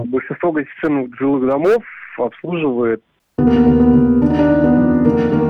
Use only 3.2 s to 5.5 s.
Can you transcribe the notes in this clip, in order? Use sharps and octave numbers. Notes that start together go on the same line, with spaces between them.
D#2 B3
A#3
B3
D#2
B3
D#2
D#3 D4
D#4
D4
D#3
B3
F2
D#3 A#3
D#3 A#3